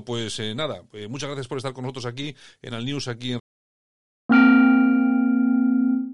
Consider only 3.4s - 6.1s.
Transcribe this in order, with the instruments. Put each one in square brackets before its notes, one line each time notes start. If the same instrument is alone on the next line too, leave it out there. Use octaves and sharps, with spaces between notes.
[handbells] A#3 C4 F6 D7